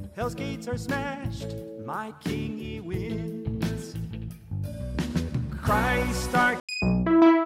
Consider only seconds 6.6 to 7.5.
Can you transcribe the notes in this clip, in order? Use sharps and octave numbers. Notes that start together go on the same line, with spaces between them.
D#7
B1
E4
E4